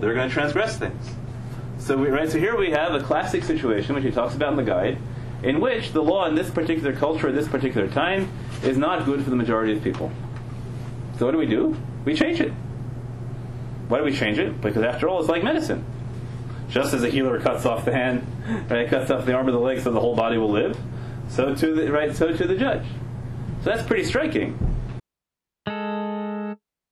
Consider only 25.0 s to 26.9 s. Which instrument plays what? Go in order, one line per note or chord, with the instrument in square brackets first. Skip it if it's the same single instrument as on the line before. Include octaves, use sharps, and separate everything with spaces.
[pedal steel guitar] G#3 A4